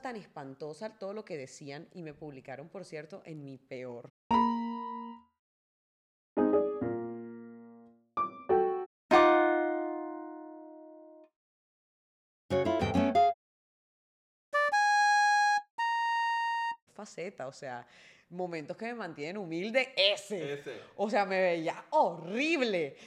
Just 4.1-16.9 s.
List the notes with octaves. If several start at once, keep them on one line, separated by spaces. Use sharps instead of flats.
A#3 A#5 B5
G#3 C4 D#4 G#4
G#4 D5
A#2 A#3
D6
F#4 A4 G5
D#4 F4 F#5 D6
C#3 F#4 C#5
E4 F4 A4
E2 G#2 C3 G5
A3 B3 C#4 G5
G#4 F5
D5
G#5
A#5